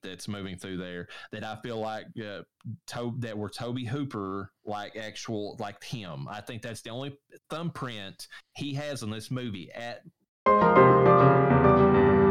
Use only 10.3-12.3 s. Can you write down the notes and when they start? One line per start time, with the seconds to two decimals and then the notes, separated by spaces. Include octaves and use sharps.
10.46 G#3 C5 C6
10.61 F3 A#4 A#5
10.76 C3 C5 C6
10.91 C3
11.06 F3 D5 D6
11.20 C#3
11.35 C#3
11.50 E2
11.64 G3 D5 D6
11.79 G3
11.94 G2
12.09 G3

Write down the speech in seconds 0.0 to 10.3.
that's moving through there, that I feel like uh, to, that were Tobe Hooper like actual like him. I think that's the only thumbprint he has in this movie at